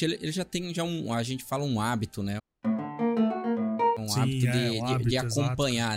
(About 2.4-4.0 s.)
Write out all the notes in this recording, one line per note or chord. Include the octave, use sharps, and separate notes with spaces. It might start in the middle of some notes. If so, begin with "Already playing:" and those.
A2
D3
A#3
A3
F#4
A#3
A2
A#4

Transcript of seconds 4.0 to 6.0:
Um Sim, hábito, é, de, um hábito de, de, acompanhar, exato.